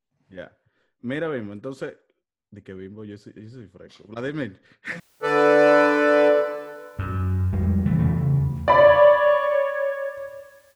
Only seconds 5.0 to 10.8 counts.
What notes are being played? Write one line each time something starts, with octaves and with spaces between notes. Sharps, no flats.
D3 A4 B4 D5
F#2
F2 G3 G#3
C#3 E3 A3
E2 C#3 A3
C#5 D5 B5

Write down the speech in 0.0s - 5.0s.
Ya. Mira, Bimbo, entonces, de que Bimbo, yo soy, yo soy fresco. Vladimir.